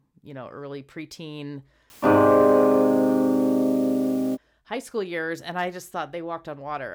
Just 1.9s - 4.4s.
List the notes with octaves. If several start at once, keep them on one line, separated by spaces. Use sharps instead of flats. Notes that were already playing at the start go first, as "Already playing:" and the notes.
G#2 C3 D5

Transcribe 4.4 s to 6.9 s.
high school years and I just thought they walked on water.